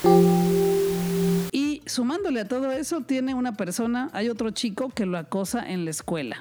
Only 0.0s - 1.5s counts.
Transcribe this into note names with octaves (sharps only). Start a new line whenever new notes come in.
F3 G4